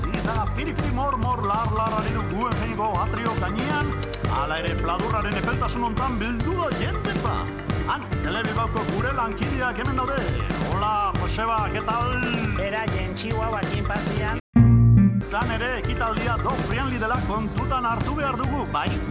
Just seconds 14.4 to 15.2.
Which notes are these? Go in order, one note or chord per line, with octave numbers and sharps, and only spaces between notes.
A#1 A#2 A#3
G3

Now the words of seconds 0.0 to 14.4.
zizara firifiri mor mor lar lar ariru guen atrio gainean Hala ere pladurraren epeltasun ontan bildu da jendetza Han, telebilbauko gure lankideak hemen daude Hola, Joseba, ¿qué tal? Bera jentxiua bakin pasian.